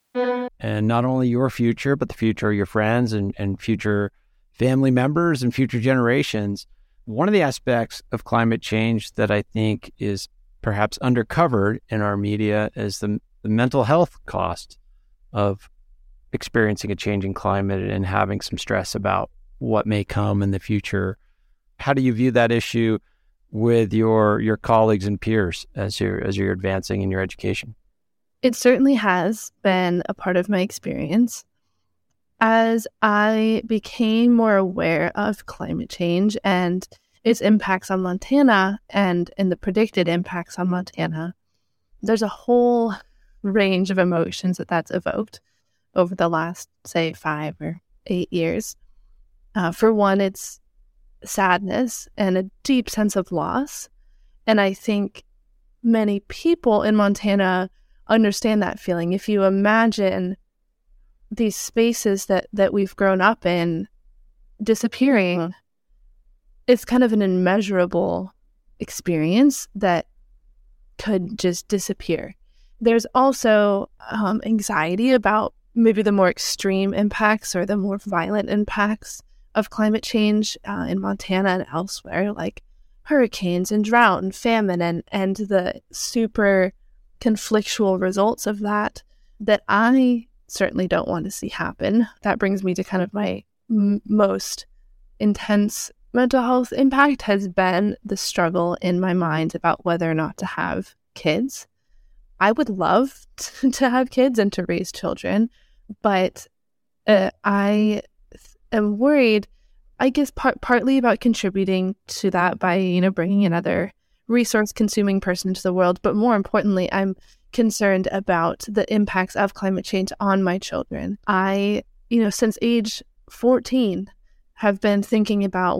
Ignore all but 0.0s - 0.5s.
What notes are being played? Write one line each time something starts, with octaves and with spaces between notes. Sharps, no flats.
B3